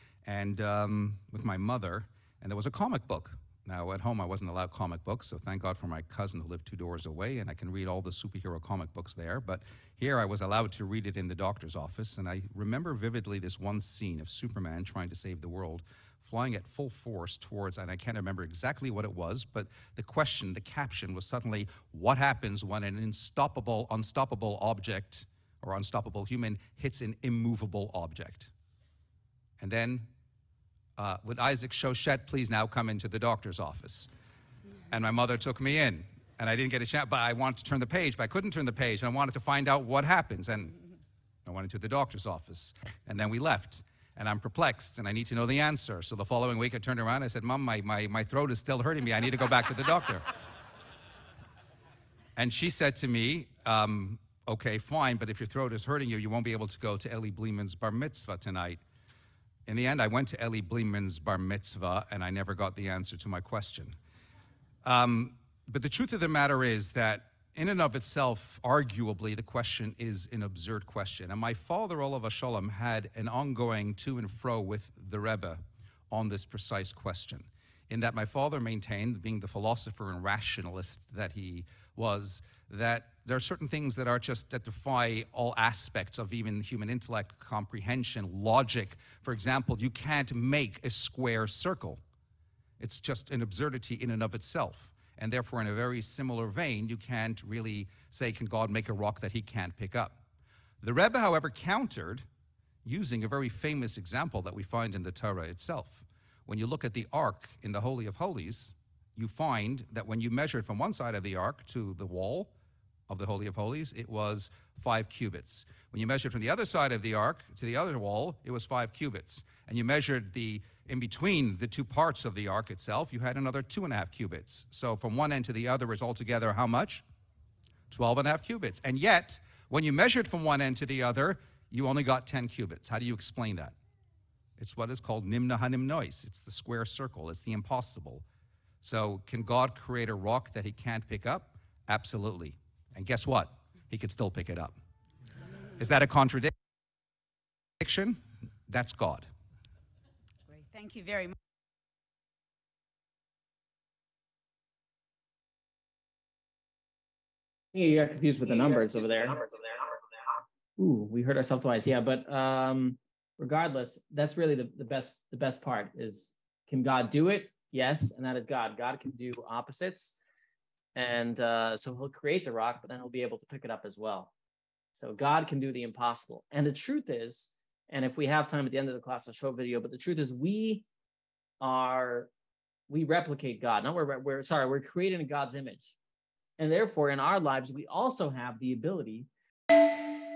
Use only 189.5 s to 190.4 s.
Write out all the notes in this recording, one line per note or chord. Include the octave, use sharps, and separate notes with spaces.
D4 E5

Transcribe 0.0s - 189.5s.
and um, with my mother, and there was a comic book. Now, at home, I wasn't allowed comic books, so thank God for my cousin who lived two doors away, and I can read all the superhero comic books there. But here, I was allowed to read it in the doctor's office, and I remember vividly this one scene of Superman trying to save the world, flying at full force towards, and I can't remember exactly what it was, but the question, the caption was suddenly, What happens when an unstoppable, unstoppable object or unstoppable human hits an immovable object? And then uh, would Isaac Schochet please now come into the doctor's office? And my mother took me in, and I didn't get a chance, but I wanted to turn the page, but I couldn't turn the page, and I wanted to find out what happens. And I went into the doctor's office, and then we left. And I'm perplexed, and I need to know the answer. So the following week, I turned around, and I said, Mom, my, my, my throat is still hurting me. I need to go back to the doctor. And she said to me, um, Okay, fine, but if your throat is hurting you, you won't be able to go to Ellie Bleeman's bar mitzvah tonight. In the end, I went to Ellie Bleeman's bar mitzvah and I never got the answer to my question. Um, but the truth of the matter is that, in and of itself, arguably, the question is an absurd question. And my father, Olav Shalom, had an ongoing to and fro with the Rebbe on this precise question. In that my father maintained, being the philosopher and rationalist that he was, that there are certain things that are just that defy all aspects of even human intellect, comprehension, logic. For example, you can't make a square circle. It's just an absurdity in and of itself. And therefore, in a very similar vein, you can't really say, Can God make a rock that he can't pick up? The Rebbe, however, countered using a very famous example that we find in the Torah itself. When you look at the ark in the Holy of Holies, you find that when you measured from one side of the ark to the wall of the Holy of Holies, it was five cubits. When you measured from the other side of the ark to the other wall, it was five cubits. And you measured the in between the two parts of the ark itself, you had another two and a half cubits. So from one end to the other is altogether how much? 12 and a half cubits. And yet, when you measured from one end to the other, you only got 10 cubits. How do you explain that? It's what is called nimna hanimnois. It's the square circle. It's the impossible. So, can God create a rock that he can't pick up? Absolutely. And guess what? He could still pick it up. Is that a contradiction? That's God. Thank you very much. You got confused with the numbers over there. Ooh, we heard ourselves twice. Yeah, but um, regardless, that's really the, the best the best part is can God do it? Yes, and that is God. God can do opposites. And uh, so he'll create the rock, but then he'll be able to pick it up as well. So God can do the impossible. And the truth is, and if we have time at the end of the class, I'll show a video, but the truth is we are we replicate God. No, we're, we're sorry, we're created in God's image. And therefore, in our lives, we also have the ability